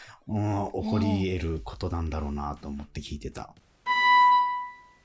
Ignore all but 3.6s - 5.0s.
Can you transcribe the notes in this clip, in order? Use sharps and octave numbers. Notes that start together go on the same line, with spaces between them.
B5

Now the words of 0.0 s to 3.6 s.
うん、起こり得ることなんだろうなと思って聞いてた。